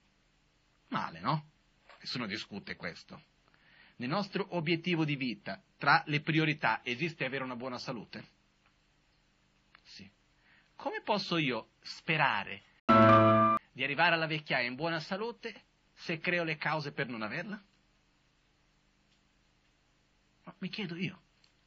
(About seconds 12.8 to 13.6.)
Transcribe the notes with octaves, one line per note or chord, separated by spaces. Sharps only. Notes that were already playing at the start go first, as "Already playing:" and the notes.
A2 E5 E6
D6